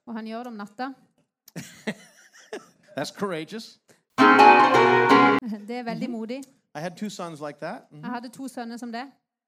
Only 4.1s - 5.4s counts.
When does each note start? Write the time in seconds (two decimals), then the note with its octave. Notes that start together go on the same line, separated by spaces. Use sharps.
4.18 A3 C4 C#4 D#4 G#4
4.39 B3 D#4 F#4 D5 G#5 A5
4.59 F4 C5
4.74 B2 F4 F#4 G#4 A#4
5.09 G3 G#3 B3 C#4 G#4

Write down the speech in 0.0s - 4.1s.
Og han gjør det om natta. That's courageous.